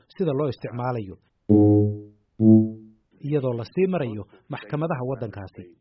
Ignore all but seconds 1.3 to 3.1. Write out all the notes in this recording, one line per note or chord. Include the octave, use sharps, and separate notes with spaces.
G#2
A2